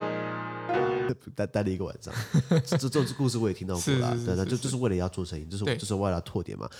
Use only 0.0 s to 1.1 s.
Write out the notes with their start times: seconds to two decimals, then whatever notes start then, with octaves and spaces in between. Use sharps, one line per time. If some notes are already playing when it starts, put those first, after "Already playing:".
Already playing: A#2 F3 G#3 D#4 G#4 A#4
0.69 F4
0.73 C#2 B2 A#3 F#4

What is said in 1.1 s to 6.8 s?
待待了一个晚上。这这种故事我也听到过啦，对对，就就是为了要做生意，就是就是为了要拓点嘛。